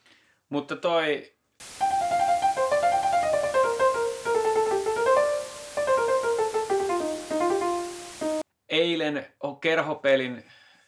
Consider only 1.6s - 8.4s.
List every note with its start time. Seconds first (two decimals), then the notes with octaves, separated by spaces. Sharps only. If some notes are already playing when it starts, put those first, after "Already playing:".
1.81 G5
1.91 G5
2.01 F5
2.11 F5
2.19 G5
2.28 F5
2.42 G5
2.57 C5
2.72 D5
2.83 F5
2.92 G5
3.03 G5
3.13 F5
3.23 D#5
3.33 D5
3.43 D5
3.54 C5
3.64 A#4
3.79 C5
3.94 A#4
4.25 A#4
4.35 A4
4.45 A4
4.55 A4
4.66 A4
4.71 G4
4.86 A4
4.96 A#4
5.06 C5
5.17 D5
5.77 D5
5.87 C5
5.97 A#4
6.08 C5
6.23 A#4
6.38 A4
6.54 A4
6.70 G4
6.80 G4
6.89 F4
7.00 D#4
7.31 D#4
7.40 F4
7.50 G4
7.61 F4
8.21 D#4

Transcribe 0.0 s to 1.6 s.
Mutta toi